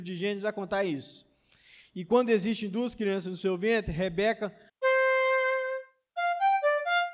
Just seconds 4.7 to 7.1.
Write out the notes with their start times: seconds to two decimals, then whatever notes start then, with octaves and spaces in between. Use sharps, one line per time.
4.82 C5
6.16 F5
6.39 G5
6.62 D5
6.85 F5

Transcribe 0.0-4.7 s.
de Gênesis vai contar isso. E quando existem duas crianças no seu ventre, Rebeca